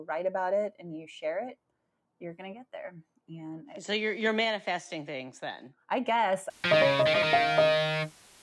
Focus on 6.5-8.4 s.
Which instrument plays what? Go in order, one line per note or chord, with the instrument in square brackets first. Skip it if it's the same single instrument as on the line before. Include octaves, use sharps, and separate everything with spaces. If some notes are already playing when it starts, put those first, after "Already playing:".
[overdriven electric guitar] F3
[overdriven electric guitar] D#3 [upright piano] D#5
[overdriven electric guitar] C#3 [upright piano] C#5
[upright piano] D#5
[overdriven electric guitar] D#3
[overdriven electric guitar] F3 [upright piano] D#5
[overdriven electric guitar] D#3
[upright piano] F5
D#5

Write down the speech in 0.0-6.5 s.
write about it and you share it, you're going to get there. And so you're you're manifesting things then. I guess.